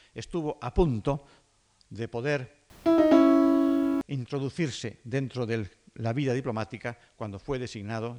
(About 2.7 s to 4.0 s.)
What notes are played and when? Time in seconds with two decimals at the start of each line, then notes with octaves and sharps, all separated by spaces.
2.86 E4
2.98 D#4
3.11 C#4 E4